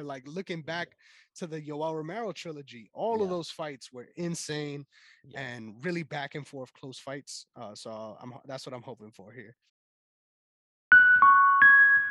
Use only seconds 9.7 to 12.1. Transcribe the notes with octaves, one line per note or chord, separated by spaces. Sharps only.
F#6
C#6
G#6